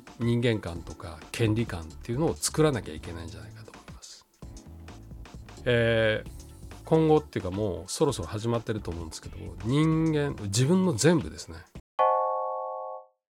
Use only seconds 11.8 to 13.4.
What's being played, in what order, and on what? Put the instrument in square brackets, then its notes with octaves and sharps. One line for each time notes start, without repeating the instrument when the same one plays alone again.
[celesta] C5 D#5 F#5 G#5 A5 C#6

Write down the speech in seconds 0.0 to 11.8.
人間観とか権利観っていうのを作らなきゃいけないんじゃないかと思います。えー、今後っていうかもうそろそろ始まってると思うんですけど人間自分の全部ですね